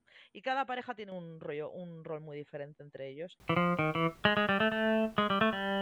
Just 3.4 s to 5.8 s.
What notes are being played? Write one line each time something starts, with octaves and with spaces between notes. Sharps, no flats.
E3
F3
D#3
E3
G#3
G#3
G3
A3
A3
G#3
G3
A3
G3